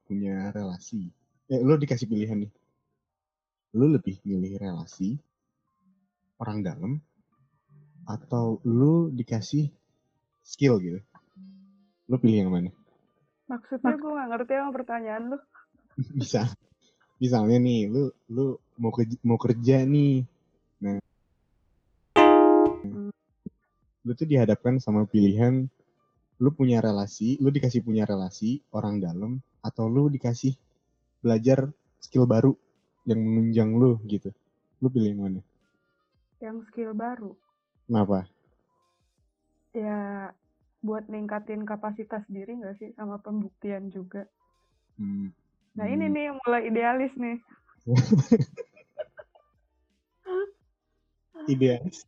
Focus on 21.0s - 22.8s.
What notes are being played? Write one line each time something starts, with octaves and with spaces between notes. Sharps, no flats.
D#4 F4 G#4